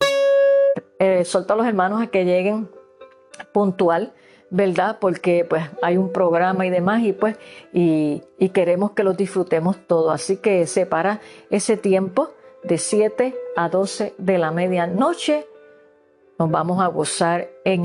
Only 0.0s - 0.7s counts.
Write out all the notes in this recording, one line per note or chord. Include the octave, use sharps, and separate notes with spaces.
C#5